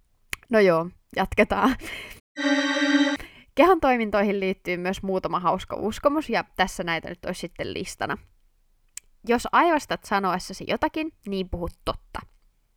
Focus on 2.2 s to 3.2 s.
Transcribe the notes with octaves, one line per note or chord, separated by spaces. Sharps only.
C#4 D4 G6 A#6 B6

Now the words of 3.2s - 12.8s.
Kehon toimintoihin liittyy myös muutama hauska uskomus, ja tässä näitä nyt olisi sitten listana. Jos aivastat sanoessasi jotakin, niin puhut totta.